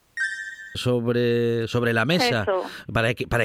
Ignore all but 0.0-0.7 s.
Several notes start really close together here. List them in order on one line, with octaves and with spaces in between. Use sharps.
A#6 G6 A6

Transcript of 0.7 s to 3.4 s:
sobre sobre la mesa para para